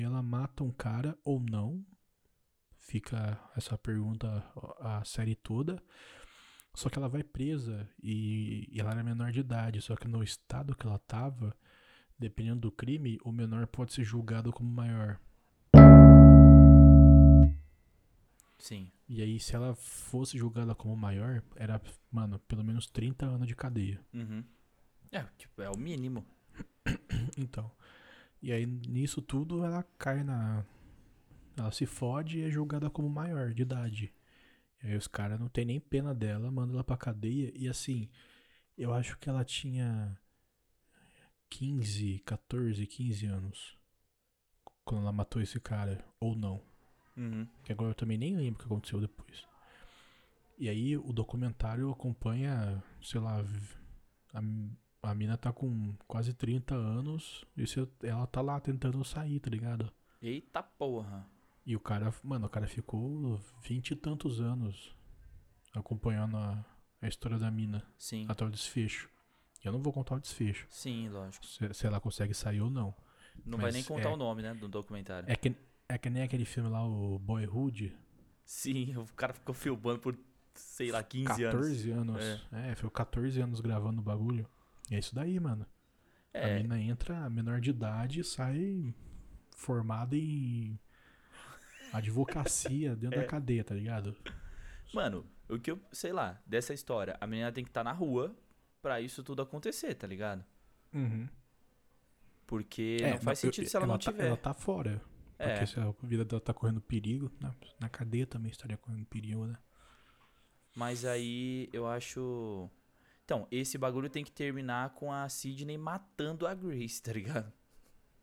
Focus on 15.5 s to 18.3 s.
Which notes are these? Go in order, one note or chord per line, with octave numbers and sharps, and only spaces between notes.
D2 C#4 E5